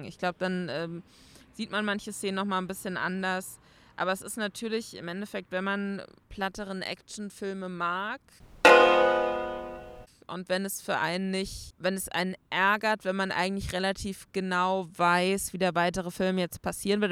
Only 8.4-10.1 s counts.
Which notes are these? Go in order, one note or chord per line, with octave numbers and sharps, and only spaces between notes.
F3 G#3 B3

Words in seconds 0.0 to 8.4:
Ich glaube, dann ähm, sieht man manche Szenen nochmal ein bisschen anders. Aber es ist natürlich im Endeffekt, wenn man platteren Actionfilme mag